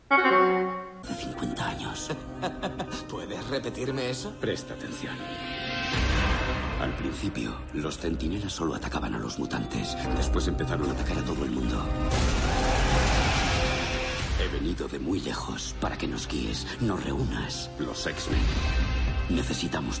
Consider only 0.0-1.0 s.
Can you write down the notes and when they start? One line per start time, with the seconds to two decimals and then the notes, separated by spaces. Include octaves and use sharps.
0.11 C#4
0.17 F#4
0.24 C4
0.31 F#3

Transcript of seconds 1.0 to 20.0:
de 50 años. ¿Puedes repetirme eso? Presta atención. Al principio, los centinelas solo atacaban a los mutantes. Después empezaron a atacar a todo el mundo. He venido de muy lejos para que nos guíes, nos reúnas. Los X-Men. Necesitamos